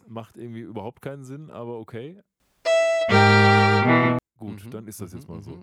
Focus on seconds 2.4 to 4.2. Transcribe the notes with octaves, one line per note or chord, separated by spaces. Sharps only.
E5
G#2 G4 A#4 G5 F6
B2 E3